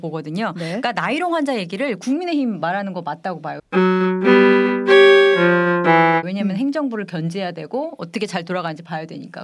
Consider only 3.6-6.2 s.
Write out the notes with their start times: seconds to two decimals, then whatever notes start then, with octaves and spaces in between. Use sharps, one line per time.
3.73 F#3
4.22 G3 B3
4.87 G4 C#5
5.38 F3
5.85 E3